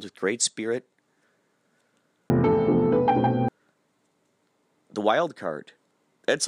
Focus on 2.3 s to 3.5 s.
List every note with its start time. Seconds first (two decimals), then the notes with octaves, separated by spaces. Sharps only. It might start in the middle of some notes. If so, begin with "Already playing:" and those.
Already playing: F1 E2 C3 F3
2.44 F1 A4
2.68 E2 C3 F3
2.92 B1 B4
3.08 G5
3.16 B2 A3 C4
3.24 G5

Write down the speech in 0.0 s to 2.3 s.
with great spirit.